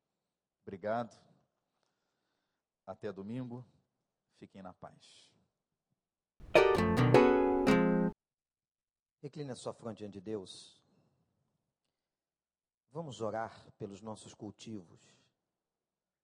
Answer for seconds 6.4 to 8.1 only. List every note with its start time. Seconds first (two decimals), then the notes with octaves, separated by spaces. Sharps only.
6.55 F#4 G4 A4 A#4 D5 D#5
6.75 F#2 F3 A3
6.97 B1 B2 D3 D#3
7.14 B3 C#4 F#4 G#4 A4 B4
7.67 F3 F#3 G#3 C4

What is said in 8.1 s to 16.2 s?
Recline a sua fronte diante de Deus. Vamos orar pelos nossos cultivos.